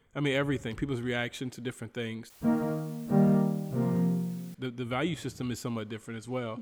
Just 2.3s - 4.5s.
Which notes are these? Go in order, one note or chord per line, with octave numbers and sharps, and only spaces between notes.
D#3 A#3
D#3 G3 A#3
C3 F3 A#3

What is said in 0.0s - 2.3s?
I mean, everything. People's reaction to different things.